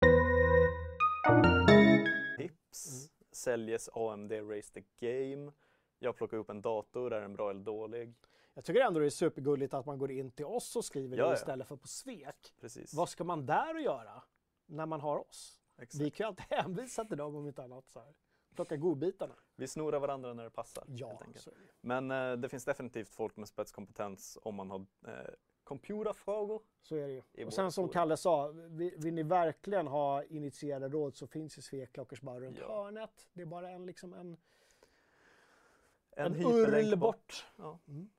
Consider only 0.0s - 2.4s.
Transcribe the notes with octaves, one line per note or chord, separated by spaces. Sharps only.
E2 B4 C5 A#6
D#6
A#2 D4 D#4 F#5
F2 A#4 F6
C#3 G#3 E4 A6 A#6 C#7
G#6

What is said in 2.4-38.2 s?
tips, säljes AMD Race the Game, jag plockar upp en dator, är den bra eller dålig? Jag tycker ändå det är supergulligt att man går in till oss och skriver Ja, det istället för på Svek. Precis. Vad ska man där göra när man har oss? Exakt. Vi kan ju alltid hänvisa till dem om inte annat. Så här. Plocka godbitarna. Vi snorar varandra när det passar. Ja. Men eh, det finns definitivt folk med spetskompetens om man har eh, computerfrågor. Så är det ju. Och sen som. Kalle sa, vill, vill ni verkligen ha initierade råd så finns ju Svekklockors bara runt Ja. hörnet. Det är bara en, liksom en, En, en url bort. Ja, Mm.